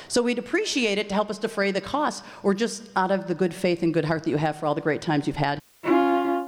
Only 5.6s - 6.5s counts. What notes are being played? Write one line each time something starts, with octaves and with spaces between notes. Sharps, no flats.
C#4 F4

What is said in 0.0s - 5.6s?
So we'd appreciate it to help us defray the costs, or just out of the good faith and good heart that you have for all the great times you've had